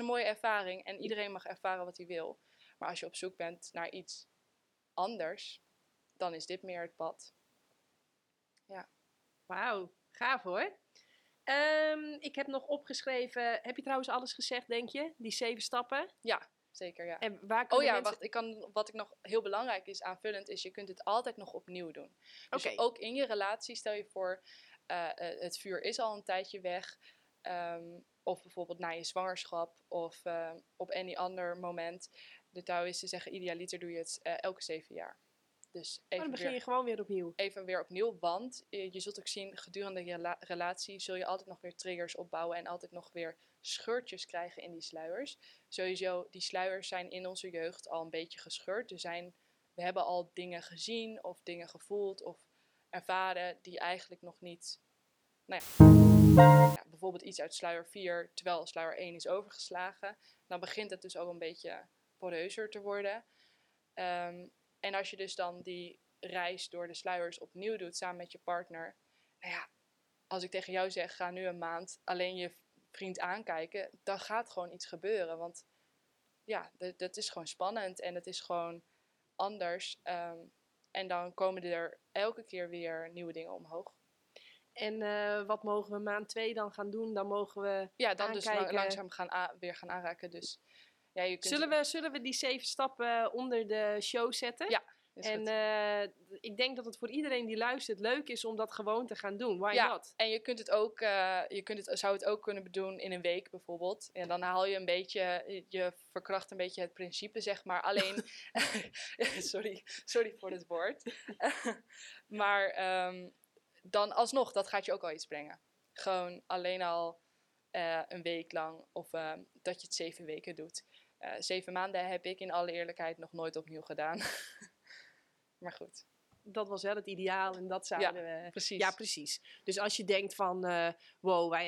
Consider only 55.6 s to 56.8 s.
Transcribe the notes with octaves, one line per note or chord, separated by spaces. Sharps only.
E2 A2 D#3 G#3 D#4
D3 C5 F5 A#5